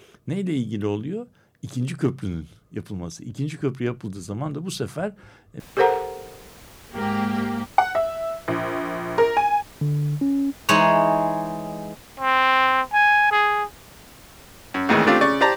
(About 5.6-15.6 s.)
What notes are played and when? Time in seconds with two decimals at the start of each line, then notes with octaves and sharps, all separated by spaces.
5.77 G4 A4 A#4 C5 F#5 A#5
6.93 G#2 A#3 G4
7.78 F#5
7.95 E5
8.48 A#1
9.18 A#4
9.37 G#5
9.81 D3
10.21 C#4
10.69 E3 G#3 D#4 G#4 C#5
12.20 C4
12.93 G#5
13.31 G#4
14.74 F#2
14.89 A#1 F2 A2 D#3 E3 G#3
15.07 A3 C4 D4 F4 G4
15.21 C#3 D5 C#6
15.41 G4 C5 D5 A5 A#5